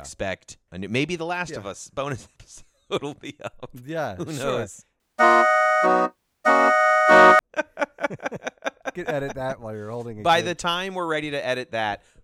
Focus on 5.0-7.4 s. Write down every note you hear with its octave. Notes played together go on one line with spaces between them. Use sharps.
A#3 F4 D#5 F#5
F#3 B3 D#4 F#4
A#3 C#4 F#4 D#5 F#5
F#3 A#3 D#4 F#4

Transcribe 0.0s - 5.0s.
expect. A new, maybe the Last of Us bonus episode will be up. yeah, Who knows?